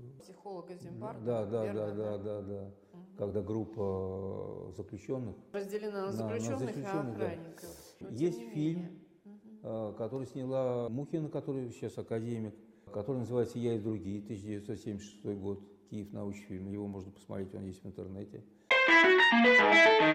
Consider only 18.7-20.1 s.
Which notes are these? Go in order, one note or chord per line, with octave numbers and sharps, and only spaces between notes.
C5
E4
F#4
A#5
A#3
B4
G#2
E4
A4
D#3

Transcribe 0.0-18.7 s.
Психолога Зимбарда. Да, да, да, да, да, да. Угу. Когда группа заключенных... Разделена на заключенных, на заключенных и охранников. Да. Есть фильм, угу. который сняла Мухина, который сейчас академик, который называется «Я и другие», 1976 год, Киев научный фильм. Его можно посмотреть, он есть в интернете.